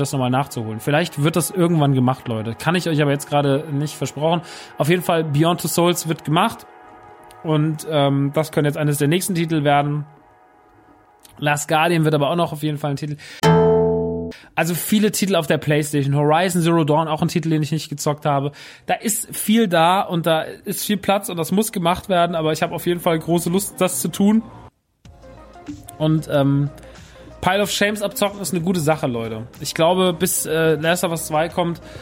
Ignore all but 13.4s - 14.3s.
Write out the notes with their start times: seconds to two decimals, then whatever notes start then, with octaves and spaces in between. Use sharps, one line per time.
13.43 E2 A4